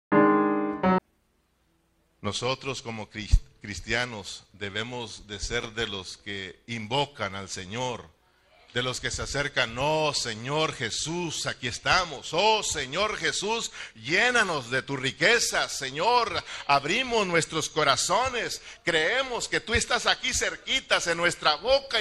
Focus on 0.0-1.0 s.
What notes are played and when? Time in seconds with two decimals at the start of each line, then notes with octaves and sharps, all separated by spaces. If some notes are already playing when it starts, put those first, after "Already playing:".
0.12 D#3 G#3 D4
0.83 F#3